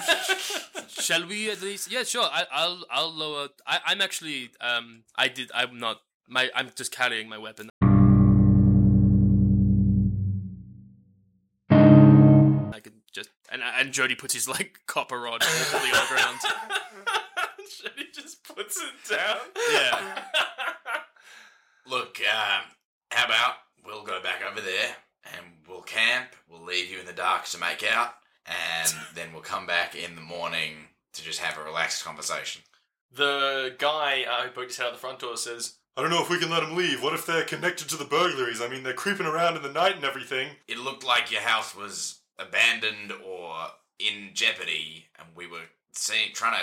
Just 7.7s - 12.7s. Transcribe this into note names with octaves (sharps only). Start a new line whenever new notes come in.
B1 G2
G#2 C#3 G#3 D4 D#4 D#5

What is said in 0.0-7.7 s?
Shall we at least? Yeah, sure. I, I'll I'll lower. I, I'm actually um I did I'm not my I'm just carrying my weapon.